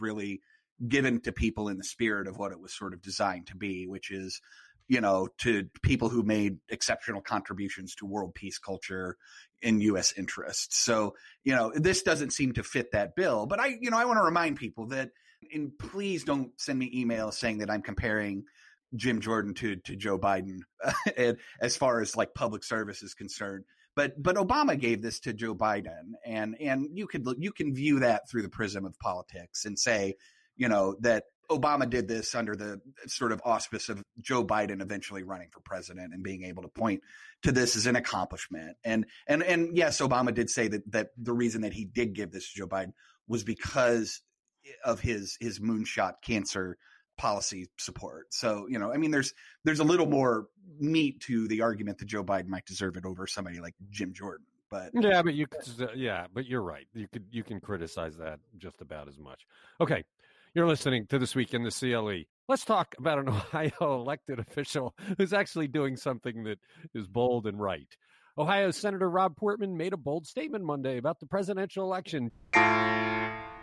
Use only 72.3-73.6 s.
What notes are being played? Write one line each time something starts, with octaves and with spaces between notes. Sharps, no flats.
A2 F4 A5 A#6 C7 D7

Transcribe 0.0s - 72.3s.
really given to people in the spirit of what it was sort of designed to be, which is, you know, to people who made exceptional contributions to world peace culture in U.S. interests. So, you know, this doesn't seem to fit that bill. But I, you know, I want to remind people that, and please don't send me emails saying that I'm comparing Jim Jordan to to Joe Biden as far as like public service is concerned. But but Obama gave this to Joe Biden, and and you could you can view that through the prism of politics and say, you know, that Obama did this under the sort of auspice of Joe Biden eventually running for president and being able to point to this as an accomplishment. And and and yes, Obama did say that that the reason that he did give this to Joe Biden was because of his his moonshot cancer policy support. So, you know, I mean there's there's a little more meat to the argument that Joe Biden might deserve it over somebody like Jim Jordan. But yeah, but you could, yeah, but you're right. You could you can criticize that just about as much. Okay, you're listening to this week in the CLE. Let's talk about an Ohio elected official who's actually doing something that is bold and right. Ohio Senator Rob Portman made a bold statement Monday about the presidential election.